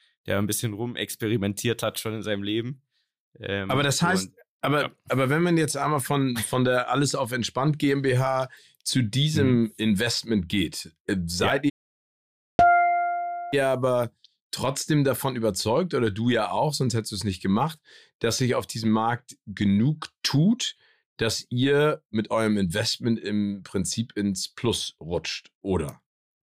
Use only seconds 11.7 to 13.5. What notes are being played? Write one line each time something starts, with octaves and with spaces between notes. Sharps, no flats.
F5